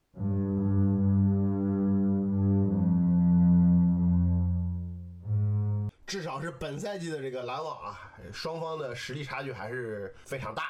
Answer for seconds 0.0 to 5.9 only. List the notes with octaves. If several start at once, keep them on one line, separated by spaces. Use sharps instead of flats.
G2
G2
G2
G2
F2
F2
G#2